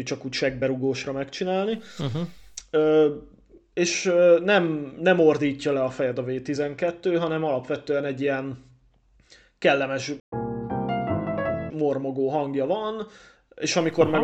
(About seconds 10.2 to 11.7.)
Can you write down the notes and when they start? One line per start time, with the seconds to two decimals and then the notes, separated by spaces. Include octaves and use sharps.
10.32 C2 A#2 G3 A#3 G#5
10.70 C#2 C3 G3 A#3 G5
10.89 F5
11.07 G#1 G#2 E3 E5
11.27 E5
11.38 C#5
11.45 F1 E3 E5